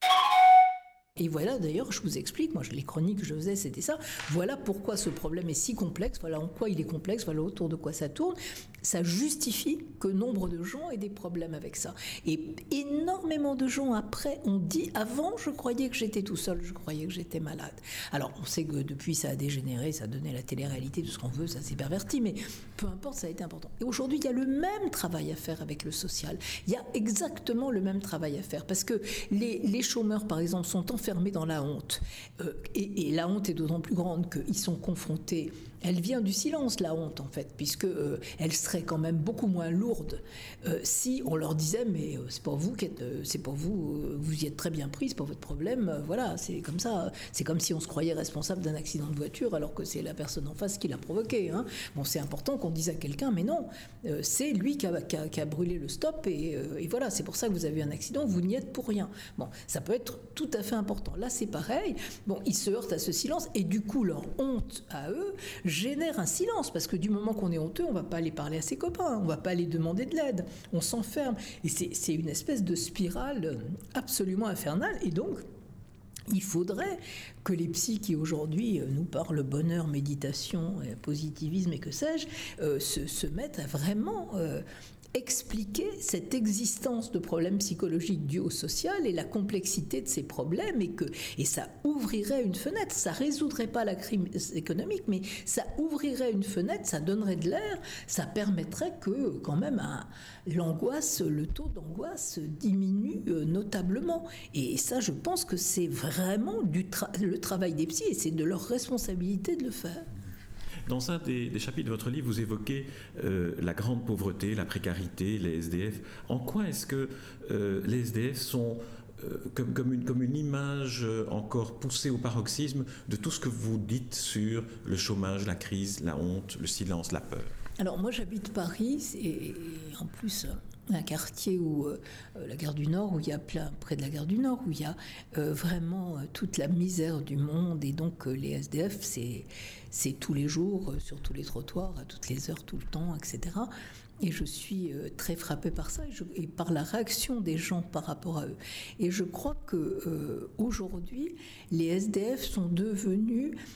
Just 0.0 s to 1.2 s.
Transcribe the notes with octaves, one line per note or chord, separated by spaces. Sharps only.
F#5
C#6
C6
G#5
F#5